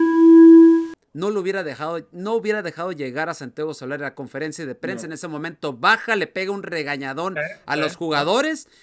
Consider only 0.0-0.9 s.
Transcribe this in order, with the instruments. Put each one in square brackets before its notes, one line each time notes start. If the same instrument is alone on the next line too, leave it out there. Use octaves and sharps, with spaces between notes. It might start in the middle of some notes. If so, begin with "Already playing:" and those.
Already playing: [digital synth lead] E4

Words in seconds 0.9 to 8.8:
no lo hubiera dejado, no hubiera dejado llegar a Santiago Solar a la conferencia de prensa en ese momento, baja, le pega un regañadón a los jugadores,